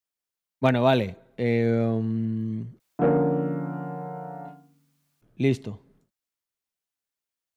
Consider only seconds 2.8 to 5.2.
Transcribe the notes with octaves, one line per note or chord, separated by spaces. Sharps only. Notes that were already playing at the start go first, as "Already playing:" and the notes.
D3 F3 A#3 C#4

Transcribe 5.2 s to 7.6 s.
listo.